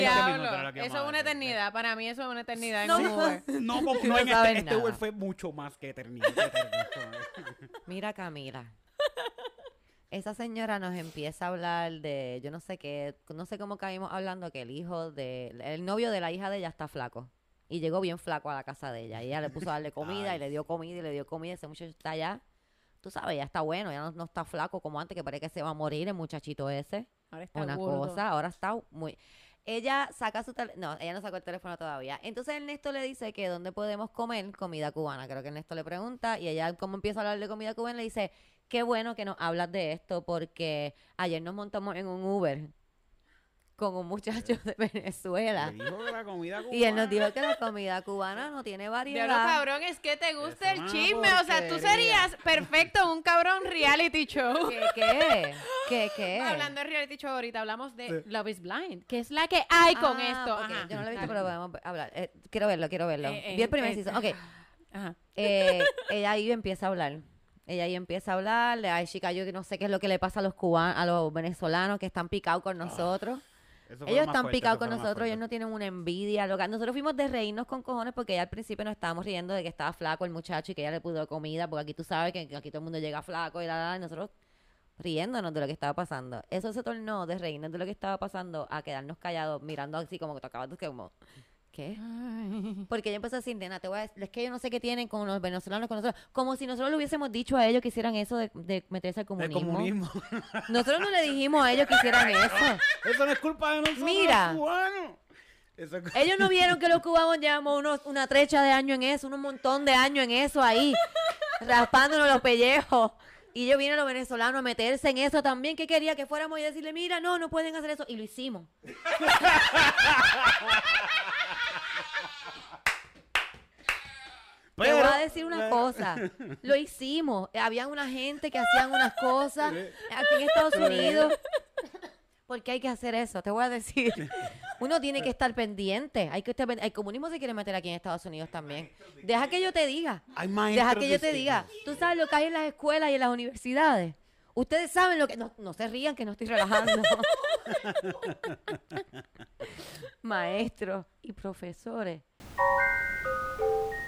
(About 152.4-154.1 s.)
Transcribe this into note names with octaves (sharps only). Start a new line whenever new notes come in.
C#5 G5 A#5 B5 C#6 A#6
F#6 G6 A#6 C7
C5 D#6 F#6
A4 C5 G5
A#6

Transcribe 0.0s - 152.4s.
Diablo, era lo que eso es una eternidad. Para mí eso es una eternidad en No. un Uber. No, como, No no, en este, este nada. Uber fue mucho más que eternidad. que eternidad. Mira, Camila. Esa señora nos empieza a hablar de, yo no sé qué, no sé cómo caímos hablando que el hijo de, el novio de la hija de ella está flaco. Y llegó bien flaco a la casa de ella. Y ella le puso a darle comida y le dio comida y le dio comida. Ese muchacho está allá. Tú sabes, ya está bueno, ya no, no está flaco como antes, que parece que se va a morir el muchachito ese. Ahora está Una gordo. cosa, ahora está muy... Ella saca su teléfono, no, ella no sacó el teléfono todavía. Entonces Ernesto le dice que dónde podemos comer comida cubana. Creo que Ernesto le pregunta y ella como empieza a hablar de comida cubana le dice, qué bueno que nos hablas de esto porque ayer nos montamos en un Uber con un muchacho de Venezuela. Le dijo que la comida Y él nos dijo que la comida cubana no tiene variedad. cabrón, es que te gusta el chisme. O sea, tú serías perfecto en un cabrón reality show. ¿Qué, qué? ¿Qué, qué? Hablando de reality show, ahorita hablamos de Sí. Love is Blind, que es la que hay con Ah, esto. Ajá. Yo no lo he visto, pero podemos hablar. Eh, quiero verlo, quiero verlo. Eh, eh, Vi el primer eh, season. Ok. Ajá. Eh, ella ahí empieza a hablar. Ella ahí empieza a hablar. Ay, chica, yo que no sé qué es lo que le pasa a los cubanos, a los venezolanos que están picados con nosotros. Eso fue Ellos están picados con nosotros, ellos no tienen una envidia. Loca. Nosotros fuimos de reírnos con cojones porque ya al principio nos estábamos riendo de que estaba flaco el muchacho y que ella le pudo comida, porque aquí tú sabes que aquí todo el mundo llega flaco y la, la, y nosotros riéndonos de lo que estaba pasando. Eso se tornó de reírnos de lo que estaba pasando a quedarnos callados, mirando así como que te acabas de como, ¿qué? Porque ella empezó a decir, nena, te voy a decir, es que yo no sé qué tienen con los venezolanos, con nosotros. Como si nosotros le hubiésemos dicho a ellos que hicieran eso de, de meterse al El comunismo. comunismo. Nosotros no le dijimos a ellos que hicieran eso. Eso no es culpa de nosotros, Mira. los cubanos. Eso es- Ellos no vieron que los cubanos llevamos unos, una trecha de años en eso, un montón de años en eso ahí, raspándonos los pellejos. Y ellos vienen los venezolanos a meterse en eso también. que quería que fuéramos y decirle, mira, no, no pueden hacer eso? Y lo hicimos. Te voy a decir una cosa. Lo hicimos. Había una gente que hacían unas cosas aquí en Estados Unidos. ¿Por qué hay que hacer eso? Te voy a decir. Uno tiene que estar pendiente. Hay que estar El comunismo se quiere meter aquí en Estados Unidos también. Deja que yo te diga. Deja que yo te diga. Tú sabes lo que hay en las escuelas y en las universidades. Ustedes saben lo que... No, no se rían que no estoy relajando. Maestros y profesores